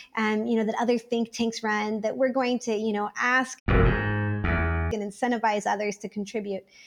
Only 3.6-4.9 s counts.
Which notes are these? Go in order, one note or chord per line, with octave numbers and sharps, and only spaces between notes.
E1 F2
G#2
E2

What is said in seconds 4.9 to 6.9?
and incentivize others to contribute.